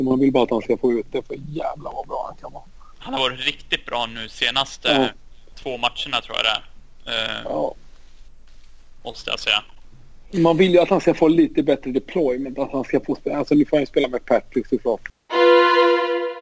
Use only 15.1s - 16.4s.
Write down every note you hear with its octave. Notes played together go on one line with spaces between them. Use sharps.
F4 B4